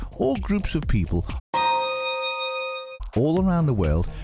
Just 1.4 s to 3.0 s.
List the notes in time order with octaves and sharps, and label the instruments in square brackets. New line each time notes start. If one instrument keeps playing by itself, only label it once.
[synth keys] C5 [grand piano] A#5 [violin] D#6